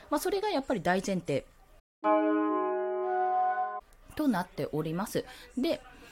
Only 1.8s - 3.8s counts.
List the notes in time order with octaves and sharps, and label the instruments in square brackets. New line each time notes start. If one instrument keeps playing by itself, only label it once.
[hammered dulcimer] G#3 [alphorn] D#4
[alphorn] F#4
[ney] F#5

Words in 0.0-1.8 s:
まあ、それがやっぱり大前提